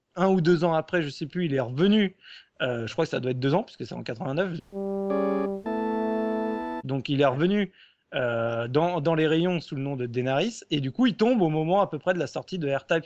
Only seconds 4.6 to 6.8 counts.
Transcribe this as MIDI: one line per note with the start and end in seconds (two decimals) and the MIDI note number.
4.74 5.58 55
5.10 5.45 61
5.10 5.45 68
5.10 5.45 74
5.66 6.56 57
5.66 6.80 59
5.66 6.80 64
5.66 6.80 81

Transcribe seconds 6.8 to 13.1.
Donc, il est revenu euh, dans, dans les rayons sous le nom de Denaris. Et du coup, il tombe au moment à peu près de la sortie de R-Type